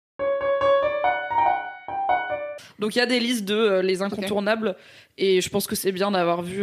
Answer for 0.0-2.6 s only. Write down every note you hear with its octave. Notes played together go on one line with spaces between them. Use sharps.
C#5
C#5
C#5
D5
F#5
A#5
G5
F#5
G5
F#5
D5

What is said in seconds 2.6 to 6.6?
Donc il y a des listes de euh, les incontournables et je pense que c'est bien d'avoir vu.